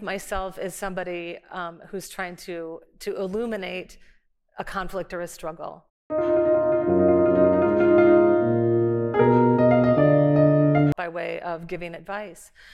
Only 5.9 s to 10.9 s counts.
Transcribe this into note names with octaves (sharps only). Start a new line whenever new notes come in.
D#4
F4
D#4
F4
D#4
F4
D#4
F4
D#4
F#2 F4
D#4
F4
D#4
F#2 F4
D#4
F4
D#4
G#2 F4
D#4
F4
D#4
F4
D#4
A#2
G#4
B2 A#4
B2 D#5
F5
D#5
D3 D5
D#5
F5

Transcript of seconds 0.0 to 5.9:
myself as somebody um, who's trying to to illuminate a conflict or a struggle